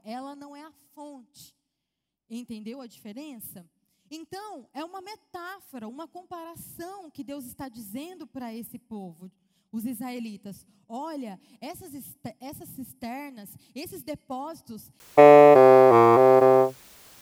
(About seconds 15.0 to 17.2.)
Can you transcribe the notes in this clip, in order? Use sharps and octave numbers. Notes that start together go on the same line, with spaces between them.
D3
C3
A#2
C3
C3